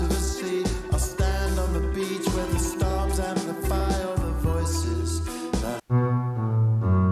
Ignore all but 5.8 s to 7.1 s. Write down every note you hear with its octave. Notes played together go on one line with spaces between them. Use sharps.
B2
A2
F#2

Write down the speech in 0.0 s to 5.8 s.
the sea. I stand on the beach where the storms amplify all the voices that